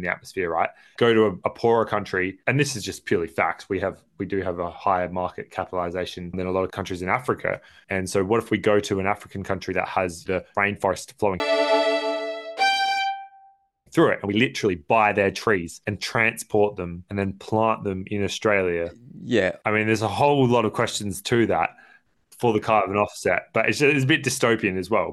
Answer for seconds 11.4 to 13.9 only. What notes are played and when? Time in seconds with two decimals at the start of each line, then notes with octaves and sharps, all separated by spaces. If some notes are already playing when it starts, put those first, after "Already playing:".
Already playing: D4 A4 E5
12.58 G5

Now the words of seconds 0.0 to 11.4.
the atmosphere, right? Go to a, a poorer country, and this is just purely facts. We have, we do have a higher market capitalization than a lot of countries in Africa. And so what if we go to an African country that has the rainforest flowing